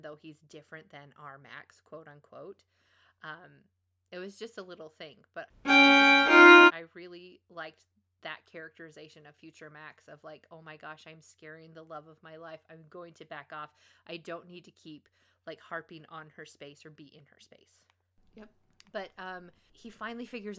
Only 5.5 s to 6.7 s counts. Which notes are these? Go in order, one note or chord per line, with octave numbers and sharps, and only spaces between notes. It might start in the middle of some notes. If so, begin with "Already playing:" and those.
C#4 G5
D#4 F4